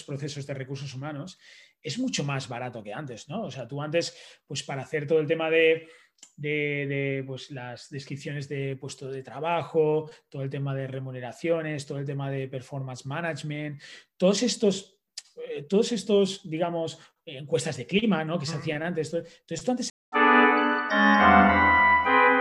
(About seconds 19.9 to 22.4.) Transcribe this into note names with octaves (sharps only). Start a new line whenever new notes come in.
B3 D4 G#4 A4 D5
F#6
G#3 C#4 G6 A6 A#6
E2 G3 D4 C5 F5 F#5
B5
C4 G#4 B4 G5